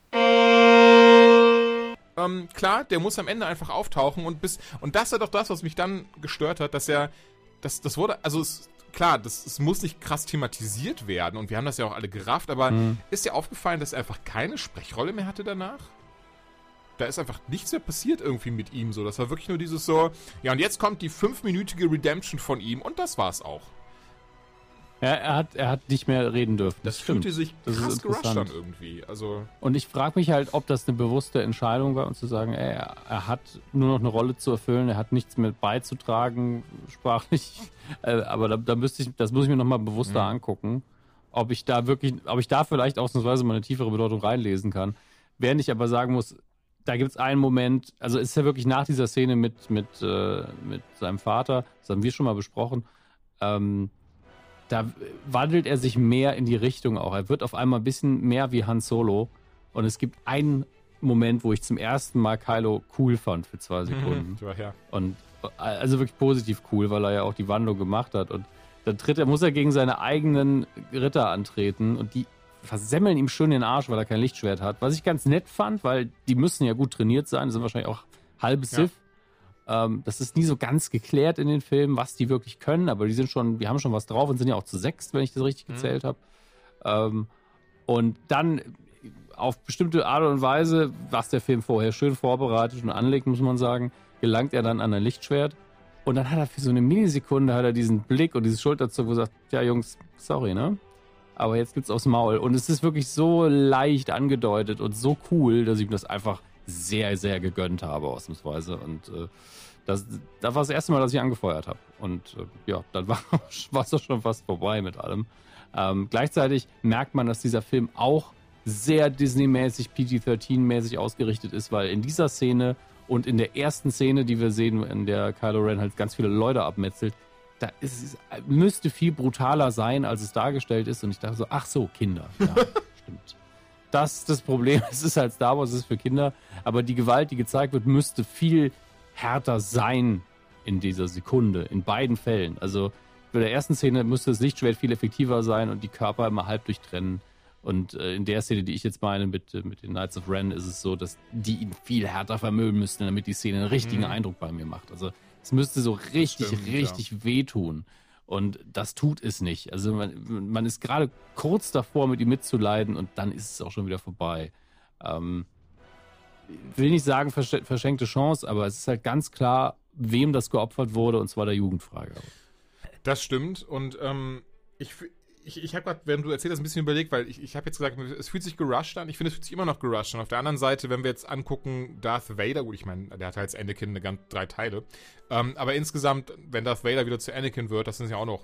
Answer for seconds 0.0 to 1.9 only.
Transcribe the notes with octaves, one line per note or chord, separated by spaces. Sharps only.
A#3 C5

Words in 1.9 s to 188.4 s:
Ähm, klar, der muss am Ende einfach auftauchen und bis und das ist doch das, was mich dann gestört hat, dass er das das wurde also es klar, das, es muss nicht krass thematisiert werden und wir haben das ja auch alle gerafft, aber mhm. ist dir aufgefallen, dass er einfach keine Sprechrolle mehr hatte danach? Da ist einfach nichts mehr passiert irgendwie mit ihm so. Das war wirklich nur dieses so, ja und jetzt kommt die fünfminütige Redemption von ihm und das war's auch. Ja, er hat, er hat nicht mehr reden dürfen. Das, das fühlte sich das krass gerusht an irgendwie. Also und ich frage mich halt, ob das eine bewusste Entscheidung war, um zu sagen, ey, er, er, hat nur noch eine Rolle zu erfüllen, er hat nichts mehr beizutragen, sprachlich. Äh, aber da, da müsste ich, das muss ich mir nochmal bewusster mhm. angucken, ob ich da wirklich, ob ich da vielleicht ausnahmsweise mal eine tiefere Bedeutung reinlesen kann. Während ich aber sagen muss, da gibt es einen Moment, also ist ja wirklich nach dieser Szene mit, mit, äh, mit seinem Vater, das haben wir schon mal besprochen, ähm, da wandelt er sich mehr in die Richtung auch. Er wird auf einmal ein bisschen mehr wie Han Solo. Und es gibt einen Moment, wo ich zum ersten Mal Kylo cool fand für zwei Sekunden. Mhm, ja. Und also wirklich positiv cool, weil er ja auch die Wandlung gemacht hat. Und dann tritt er, muss er gegen seine eigenen Ritter antreten und die versemmeln ihm schön den Arsch, weil er kein Lichtschwert hat. Was ich ganz nett fand, weil die müssen ja gut trainiert sein, sind wahrscheinlich auch halbe Sith. Ähm, das ist nie so ganz geklärt in den Filmen, was die wirklich können, aber die sind schon, die haben schon was drauf und sind ja auch zu sechs, wenn ich das richtig mhm. gezählt habe. Ähm, und dann auf bestimmte Art und Weise, was der Film vorher schön vorbereitet und anlegt, muss man sagen, gelangt er dann an ein Lichtschwert. Und dann hat er für so eine Millisekunde hat er diesen Blick und diese Schulterzug, wo er sagt, ja Jungs, sorry, ne? Aber jetzt gibt's aufs Maul. Und es ist wirklich so leicht angedeutet und so cool, dass ich mir das einfach sehr, sehr gegönnt habe, ausnahmsweise. Und äh, das, das war das erste Mal, dass ich angefeuert habe. Und äh, ja, dann war es schon fast vorbei mit allem. Ähm, gleichzeitig merkt man, dass dieser Film auch sehr Disney-mäßig, PG-13-mäßig ausgerichtet ist, weil in dieser Szene und in der ersten Szene, die wir sehen, in der Kylo Ren halt ganz viele Leute abmetzelt, da ist es, müsste viel brutaler sein, als es dargestellt ist. Und ich dachte so, ach so, Kinder. Ja, stimmt. Das ist das Problem. Es ist halt Star Wars, es ist für Kinder. Aber die Gewalt, die gezeigt wird, müsste viel härter sein in dieser Sekunde, in beiden Fällen. Also bei der ersten Szene müsste das Lichtschwert viel effektiver sein und die Körper immer halb durchtrennen. Und äh, in der Szene, die ich jetzt meine mit, äh, mit den Knights of Ren, ist es so, dass die ihn viel härter vermögen müssten, damit die Szene einen richtigen mhm. Eindruck bei mir macht. Also es müsste so richtig, Stimmt, richtig ja. wehtun. Und das tut es nicht. Also man, man ist gerade kurz davor, mit ihm mitzuleiden und dann ist es auch schon wieder vorbei. Ähm, will nicht sagen verschenkte Chance, aber es ist halt ganz klar, wem das geopfert wurde, und zwar der Jugendfrage. Das stimmt. Und ähm, ich, ich, ich habe gerade, während du erzählst, ein bisschen überlegt, weil ich, ich habe jetzt gesagt, es fühlt sich gerusht an. Ich finde, es fühlt sich immer noch gerusht an. Auf der anderen Seite, wenn wir jetzt angucken, Darth Vader, gut, ich meine, der hat halt als Anakin eine ganz, drei Teile. Ähm, aber insgesamt, wenn Darth Vader wieder zu Anakin wird, das sind ja auch noch